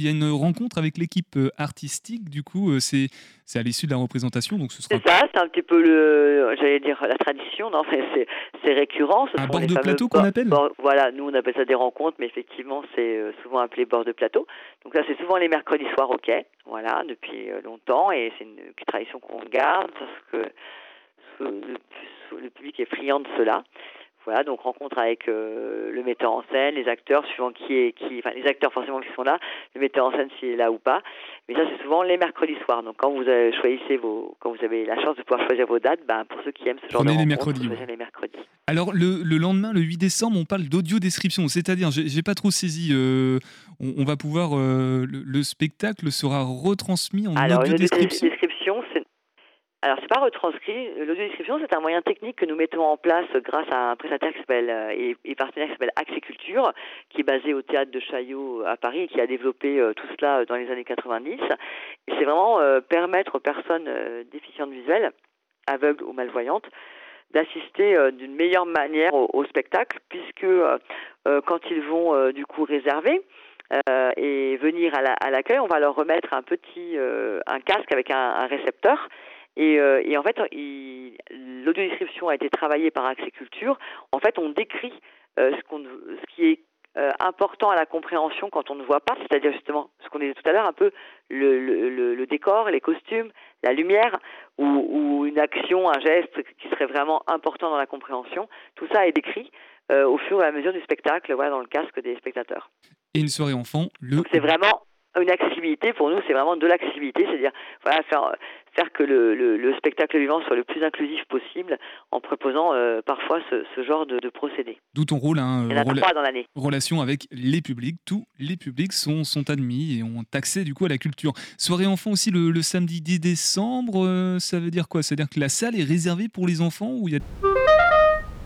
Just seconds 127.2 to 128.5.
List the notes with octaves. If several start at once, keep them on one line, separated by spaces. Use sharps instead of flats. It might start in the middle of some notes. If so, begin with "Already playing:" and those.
G4
C5
D#5
F5
D#5